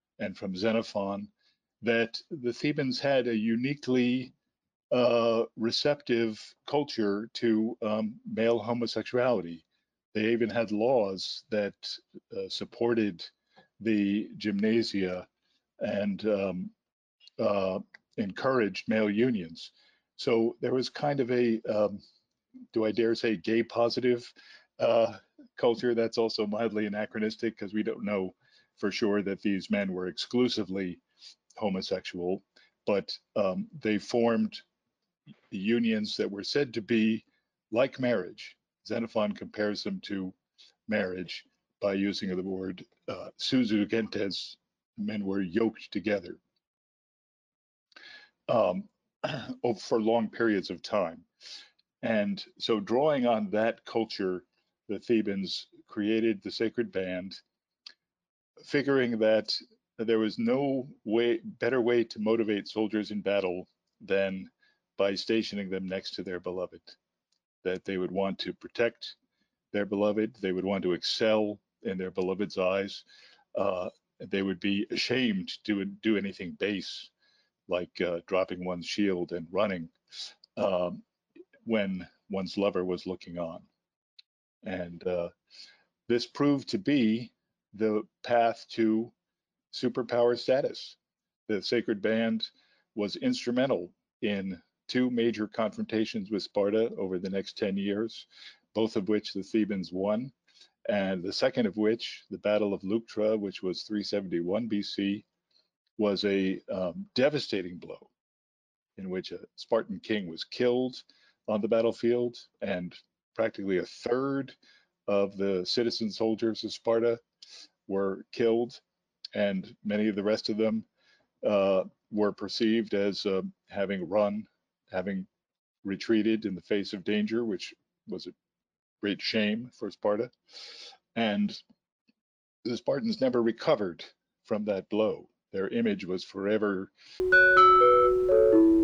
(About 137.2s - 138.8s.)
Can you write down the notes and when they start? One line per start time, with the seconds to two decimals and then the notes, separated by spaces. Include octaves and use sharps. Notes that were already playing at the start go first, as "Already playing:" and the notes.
Already playing: F#4
137.32 C#5 F#6
137.56 F#4 E6
137.81 B4
138.04 F#4
138.29 A4 C#5
138.52 E4